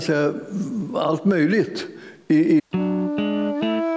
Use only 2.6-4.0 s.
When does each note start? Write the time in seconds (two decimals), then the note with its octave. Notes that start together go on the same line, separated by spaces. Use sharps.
2.74 F#3 D4
3.18 G#3
3.61 A3 E4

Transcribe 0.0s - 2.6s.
säga allt möjligt i,